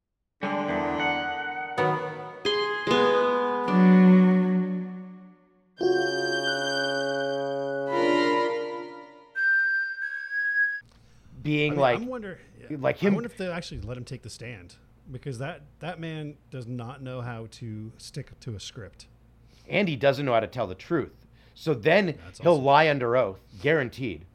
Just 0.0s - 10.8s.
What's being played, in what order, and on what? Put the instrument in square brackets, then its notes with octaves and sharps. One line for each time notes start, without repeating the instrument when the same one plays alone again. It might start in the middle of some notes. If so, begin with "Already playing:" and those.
[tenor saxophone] D3 [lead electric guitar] G3 G#3 [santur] D4 A4 C6
[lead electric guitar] E2 [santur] A#4 D#5 A5
[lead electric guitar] F#5
[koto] D#3 B3 [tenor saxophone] F#3
[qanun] G#4 C6
G#3 B3
[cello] F#3 [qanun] D4
[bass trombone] C#3 [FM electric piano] F4 F#4 [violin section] G6
[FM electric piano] F#6
[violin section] D4 B5 [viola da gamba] F4 A#4
[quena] G6
G#6